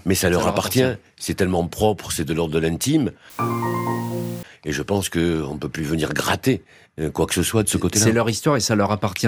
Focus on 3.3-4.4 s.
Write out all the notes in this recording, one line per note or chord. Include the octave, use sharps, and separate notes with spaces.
A#2 D6
C6
F3 A#5
C6
A#2 A#5
F3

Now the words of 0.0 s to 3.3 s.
Mais ça leur leur appartient. appartient. C'est tellement propre, c'est de l'ordre de l'intime,